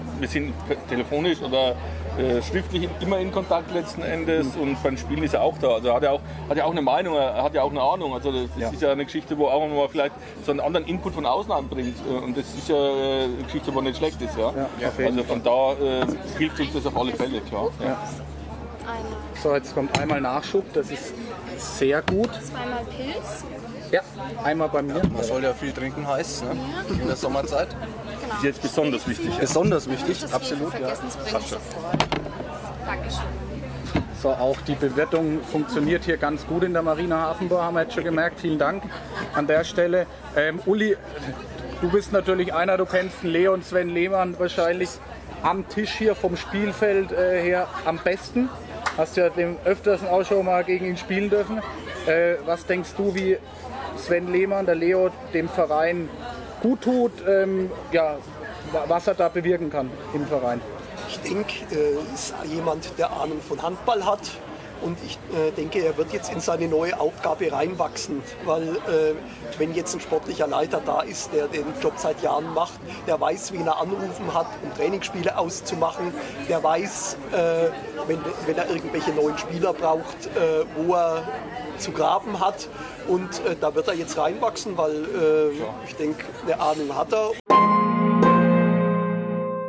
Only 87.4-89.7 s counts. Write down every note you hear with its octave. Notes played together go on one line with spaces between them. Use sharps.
A#2 F3 G#3 C6
C5